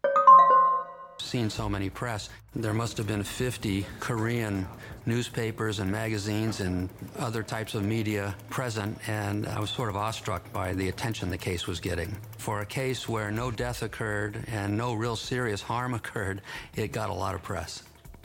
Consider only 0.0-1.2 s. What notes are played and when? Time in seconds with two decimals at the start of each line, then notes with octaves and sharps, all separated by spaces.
0.04 C#5
0.16 D#6
0.27 C6
0.39 F5
0.50 C5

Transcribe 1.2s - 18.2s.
seen so many press. There must have been 50 Korean newspapers and magazines and other types of media present, and I was sort of awestruck by the attention the case was getting. For a case where no death occurred and no real serious harm occurred, it got a lot of press.